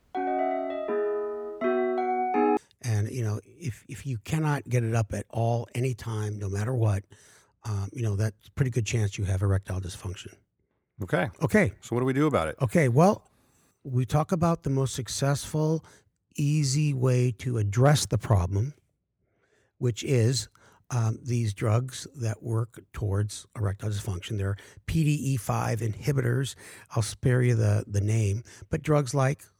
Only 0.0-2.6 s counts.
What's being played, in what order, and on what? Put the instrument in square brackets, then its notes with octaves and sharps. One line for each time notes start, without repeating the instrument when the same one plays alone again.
[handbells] C#4 F#4 F#5
D#5
E5
E5
D#5
A#3 E4 G#4
B3 F#4 E5
F#5
B3 D#4 G#4 G#5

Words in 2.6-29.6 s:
And you know, if if you cannot get it up at all, anytime, no matter what, um, you know that's pretty good chance you have erectile dysfunction. Okay. Okay. So what do we do about it? Okay. Well, we talk about the most successful, easy way to address the problem, which is um, these drugs that work towards erectile dysfunction. They're PDE5 inhibitors. I'll spare you the, the name, but drugs like